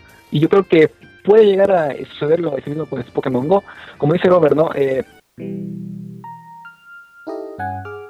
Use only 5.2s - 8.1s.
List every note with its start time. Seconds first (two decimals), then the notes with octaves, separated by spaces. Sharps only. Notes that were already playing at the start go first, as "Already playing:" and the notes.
5.38 B2 E3 G3
6.24 A#5
6.65 F6
7.27 D#4 E4 G4 A4 D#5
7.58 G2 C#4 F#5 G#5
7.85 G#4 D6 F6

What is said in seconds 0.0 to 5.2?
Y yo creo que puede llegar a suceder lo mismo con Pokémon Go. Como dice Robert, ¿no? Eh,